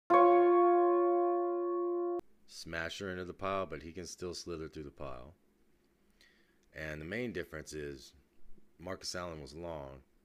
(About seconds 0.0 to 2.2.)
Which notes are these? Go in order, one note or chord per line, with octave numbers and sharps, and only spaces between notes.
F4 C#5